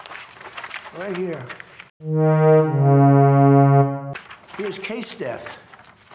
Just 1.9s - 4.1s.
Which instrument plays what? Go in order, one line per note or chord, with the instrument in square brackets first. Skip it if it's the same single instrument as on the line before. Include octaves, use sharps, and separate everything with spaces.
[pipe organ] D#3
C#3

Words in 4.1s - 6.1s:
Here's case death.